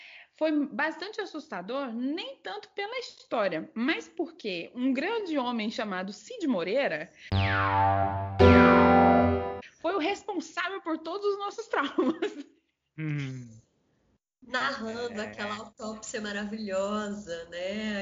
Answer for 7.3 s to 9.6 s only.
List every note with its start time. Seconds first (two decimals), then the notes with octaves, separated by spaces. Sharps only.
7.32 G2
8.39 F2 G3 B3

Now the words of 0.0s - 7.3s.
foi bastante assustador, nem tanto pela história, mas porque um grande homem chamado Cid Moreira